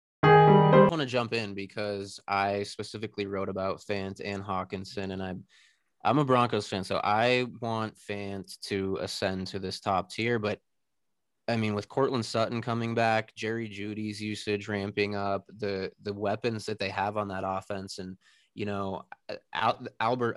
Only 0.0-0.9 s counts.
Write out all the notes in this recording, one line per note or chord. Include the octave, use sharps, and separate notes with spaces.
D#3 G#4
G3
G3 C5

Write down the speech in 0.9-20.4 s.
want to jump in because I specifically wrote about Fant and Hockenson, and I'm I'm a Broncos fan, so I want Fant to ascend to this top tier. But I mean, with Courtland Sutton coming back, Jerry Jeudy's usage ramping up, the the weapons that they have on that offense, and you know, Al- Albert